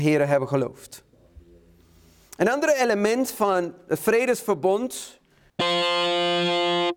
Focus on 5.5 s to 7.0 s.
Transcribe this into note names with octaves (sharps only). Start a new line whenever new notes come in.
F4 C5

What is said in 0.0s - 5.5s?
Heer hebben geloofd. Een ander element van het vredesverbond